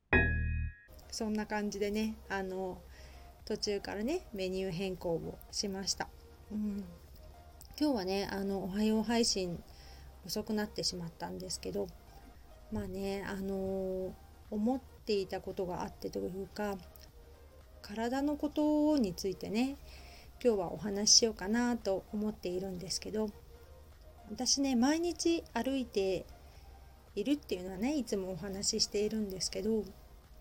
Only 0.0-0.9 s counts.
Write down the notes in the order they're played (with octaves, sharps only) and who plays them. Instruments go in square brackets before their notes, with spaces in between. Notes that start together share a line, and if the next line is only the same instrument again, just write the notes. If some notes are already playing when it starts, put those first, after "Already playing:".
[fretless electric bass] D#1 [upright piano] G#6 A#6 D#7